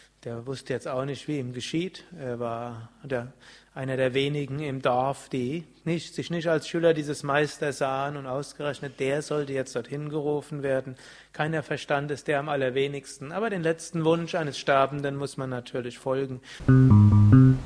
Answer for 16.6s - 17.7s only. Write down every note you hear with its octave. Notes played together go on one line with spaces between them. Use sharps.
C3
G#2
G#2
C3